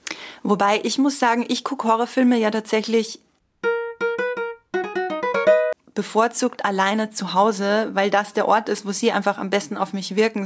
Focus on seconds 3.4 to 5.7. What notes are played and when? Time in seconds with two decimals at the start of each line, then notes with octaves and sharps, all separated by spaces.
3.63 A#4
4.01 A#4
4.18 B4
4.37 A#4
4.74 F#4
4.84 G#4
4.95 F#4
5.10 D#4
5.23 B4
5.34 A#4 C#5
5.47 B4 D#5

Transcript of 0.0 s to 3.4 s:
Wobei ich muss sagen, ich gucke Horrorfilme ja tatsächlich